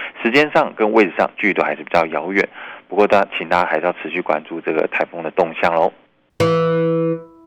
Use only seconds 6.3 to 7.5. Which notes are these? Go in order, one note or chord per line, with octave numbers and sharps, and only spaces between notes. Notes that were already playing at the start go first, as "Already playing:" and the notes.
E3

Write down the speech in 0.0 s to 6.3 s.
时间上跟位置上距离都还是比较遥远。不过大家请大家还是要持续关注这个台风的动向喽。